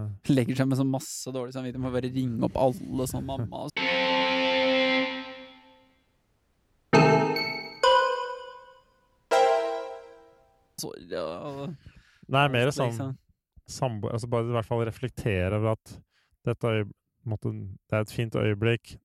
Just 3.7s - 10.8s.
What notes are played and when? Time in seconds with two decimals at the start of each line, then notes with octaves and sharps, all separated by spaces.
3.77 C4 A4
6.93 C3 D#3 A3 G#4 A4
7.36 C#7
7.83 B4 C5
9.31 E4 A#4 C5 E5 G5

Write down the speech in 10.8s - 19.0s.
sorry og nei, mer sånn liksom. sambo... Altså bare i hvert fall reflektere over at dette øye, måtte, det er et fint øyeblikk.